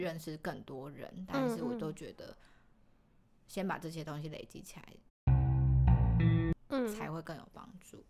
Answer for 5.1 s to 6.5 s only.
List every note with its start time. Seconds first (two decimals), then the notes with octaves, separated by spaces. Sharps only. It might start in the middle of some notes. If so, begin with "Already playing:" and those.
5.27 C2
5.87 A#1
6.20 E3